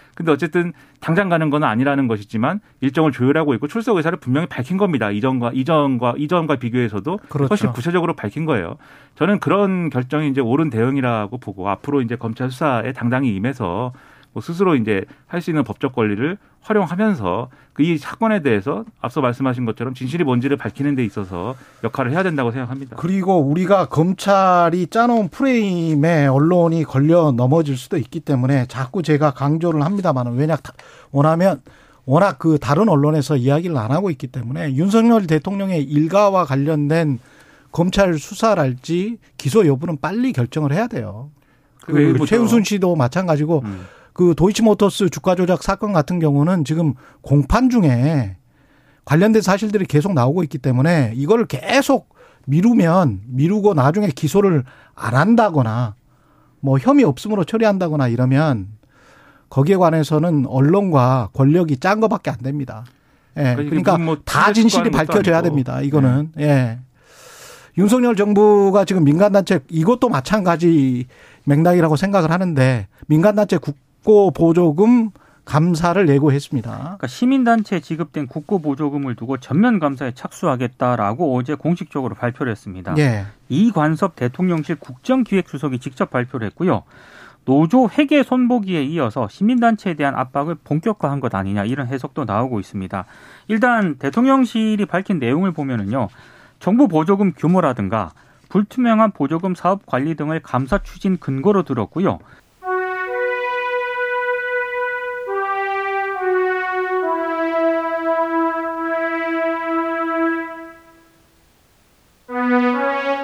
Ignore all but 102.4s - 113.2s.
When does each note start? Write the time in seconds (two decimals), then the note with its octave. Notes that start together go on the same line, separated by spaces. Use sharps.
102.61 F#4
103.06 B4
105.26 G4
106.14 F#4
107.02 E4
108.77 E4
112.28 B3
112.72 C#4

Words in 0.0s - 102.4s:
근데 어쨌든 당장 가는 건 아니라는 것이지만 일정을 조율하고 있고 출석 의사를 분명히 밝힌 겁니다. 이전과 이전과 이전과 비교해서도 그렇죠. 훨씬 구체적으로 밝힌 거예요. 저는 그런 결정이 이제 옳은 대응이라고 보고 앞으로 이제 검찰 수사에 당당히 임해서 뭐 스스로 이제 할 수 있는 법적 권리를 활용하면서 그 이 사건에 대해서 앞서 말씀하신 것처럼 진실이 뭔지를 밝히는 데 있어서 역할을 해야 된다고 생각합니다. 그리고 우리가 검찰이 짜놓은 프레임에 언론이 걸려 넘어질 수도 있기 때문에 자꾸 제가 강조를 합니다만 왜냐 원하면 워낙 그 다른 언론에서 이야기를 안 하고 있기 때문에 윤석열 대통령의 일가와 관련된 검찰 수사랄지 기소 여부는 빨리 결정을 해야 돼요. 그 최은순 씨도 마찬가지고 음. 그 도이치모터스 주가 조작 사건 같은 경우는 지금 공판 중에 관련된 사실들이 계속 나오고 있기 때문에 이거를 계속 미루면 미루고 나중에 기소를 안 한다거나 뭐 혐의 없음으로 처리한다거나 이러면 거기에 관해서는 언론과 권력이 짠 거밖에 안 됩니다. 예. 그러니까 뭐 다 진실이 밝혀져야 됩니다. 이거는. 네. 예. 윤석열 정부가 지금 민간단체 이것도 마찬가지 맥락이라고 생각을 하는데 민간단체 국 국고 보조금 감사를 예고했습니다. 그러니까 시민단체에 지급된 국고 보조금을 두고 전면 감사에 착수하겠다라고 어제 공식적으로 발표를 했습니다. 예. 이관섭 대통령실 국정기획수석이 직접 발표를 했고요. 노조 회계 손보기에 이어서 시민단체에 대한 압박을 본격화한 것 아니냐 이런 해석도 나오고 있습니다. 일단 대통령실이 밝힌 내용을 보면은요. 정부 보조금 규모라든가 불투명한 보조금 사업 관리 등을 감사 추진 근거로 들었고요.